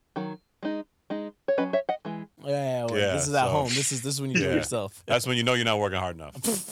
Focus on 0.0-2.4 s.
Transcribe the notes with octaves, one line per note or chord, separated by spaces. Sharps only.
D#3 F#3
G#3 D#4
G#3 D#4
C#5
F#3 C#4 B4 D#5
C#5 E5
D#5 F#5
E3 G#3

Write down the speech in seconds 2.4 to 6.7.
Yeah, well, Yeah, this is at so- home. This is this is when you do Yeah. it yourself. That's when you know you're not working hard enough.